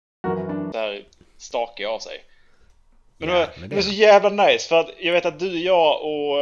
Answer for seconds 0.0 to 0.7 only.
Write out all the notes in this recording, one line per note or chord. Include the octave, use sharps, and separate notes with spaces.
F#2 E3 F#4 A#4
D4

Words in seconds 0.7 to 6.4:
så här stakig av sig. Men, Ja, men det det- var så jävla nice för att jag vet att du, jag och...